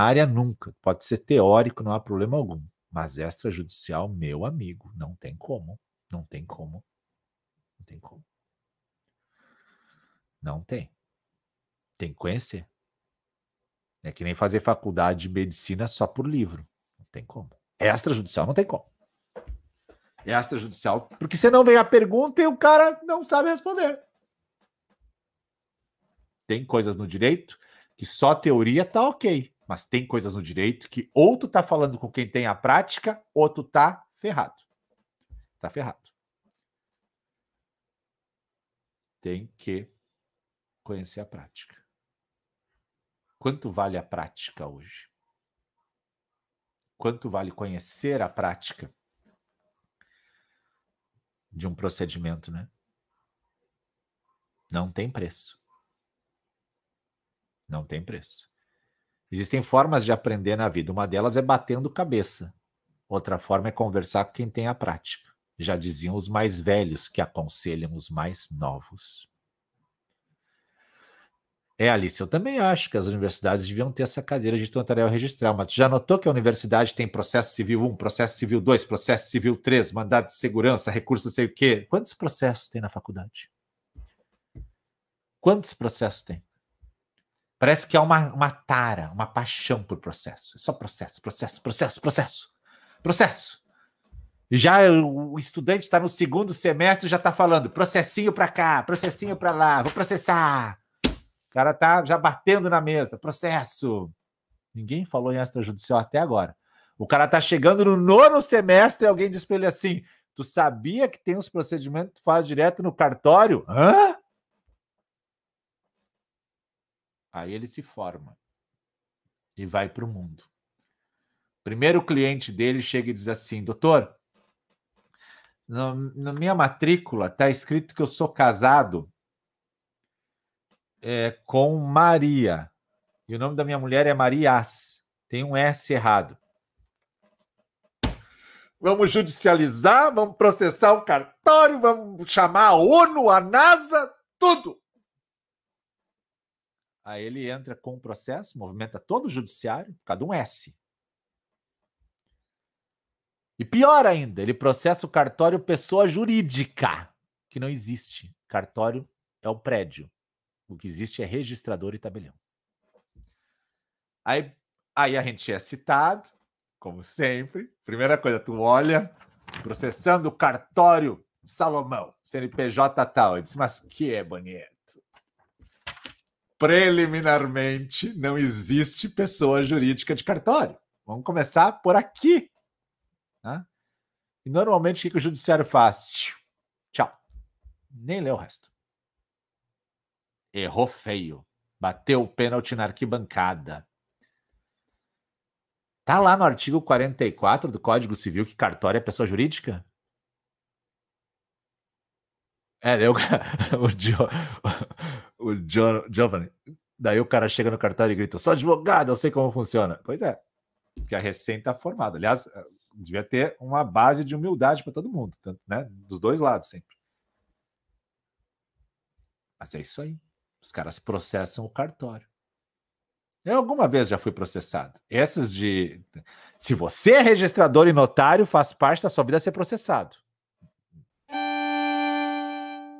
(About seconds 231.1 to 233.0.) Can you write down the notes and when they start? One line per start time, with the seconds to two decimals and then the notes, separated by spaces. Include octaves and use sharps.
231.30 D4 G5